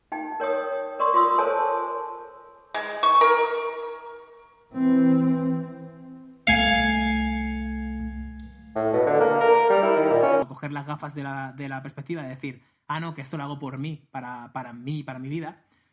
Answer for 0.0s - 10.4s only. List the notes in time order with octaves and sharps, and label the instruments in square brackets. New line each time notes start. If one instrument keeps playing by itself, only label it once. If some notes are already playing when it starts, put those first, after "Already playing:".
[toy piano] D#4 G5
A#4 C#5 G5 D#6
A#4 D5 C6 C#6 D#6
F4 C6 D#6 E6
A4 A#4 C5 C#5 G#5 A5
[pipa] G#3
C#6
A#4
[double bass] E3 C4
[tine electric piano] C2 A3 C#7 [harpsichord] F5 G#5
[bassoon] A2
B2
D3
A#3
A#4
G3
E4
D#3
A#2
C#4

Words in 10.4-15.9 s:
o coger las gafas de la, de la perspectiva de decir, ah, no, que esto lo hago por mí, para, para mí, para mi vida.